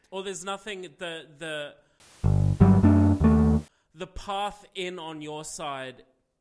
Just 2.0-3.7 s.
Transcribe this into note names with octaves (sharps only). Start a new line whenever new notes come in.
G1
G1 G2 F#3 G3
F#2 A3 D4
D#2 A3